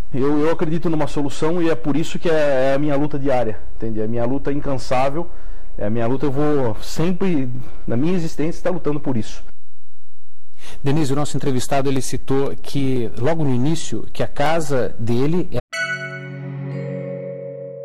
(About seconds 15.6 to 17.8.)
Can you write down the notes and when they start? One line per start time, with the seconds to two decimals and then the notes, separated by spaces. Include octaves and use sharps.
15.73 C#3 F#3 E5 F#6 C#7
16.70 A#4 C5 C#5